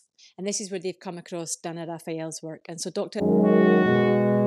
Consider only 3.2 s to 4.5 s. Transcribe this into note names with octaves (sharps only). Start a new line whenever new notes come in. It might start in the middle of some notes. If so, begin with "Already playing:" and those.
Already playing: F#2 D#3 G#3
F#4
B2 G#3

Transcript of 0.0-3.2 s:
And this is where they've come across Dana Raphael's work. And so Dr.